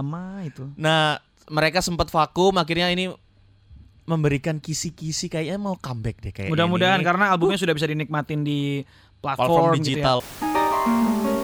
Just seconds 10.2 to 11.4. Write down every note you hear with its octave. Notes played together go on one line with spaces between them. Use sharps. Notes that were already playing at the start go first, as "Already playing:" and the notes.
D#4 G#5
G4 D5 D#5 A#5
D5 E5 C6 C#6
A#3
G#3 A3
C#4 A#4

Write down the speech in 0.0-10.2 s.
lama itu. Nah mereka sempat vakum akhirnya ini memberikan kisi-kisi kayaknya mau comeback deh kayak Mudah-mudahan karena albumnya sudah bisa dinikmatin di platform, platform gitu digital.